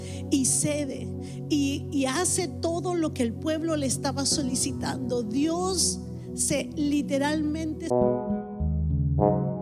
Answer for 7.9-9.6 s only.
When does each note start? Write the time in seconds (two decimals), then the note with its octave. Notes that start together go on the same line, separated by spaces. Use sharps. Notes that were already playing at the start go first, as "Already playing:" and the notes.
Already playing: B2
8.01 G#3
8.30 G#3
8.60 D#2
8.90 C#3
9.19 G#2 F#3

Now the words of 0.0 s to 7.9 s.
y cede y, y hace todo lo que el pueblo le estaba solicitando. Dios se literalmente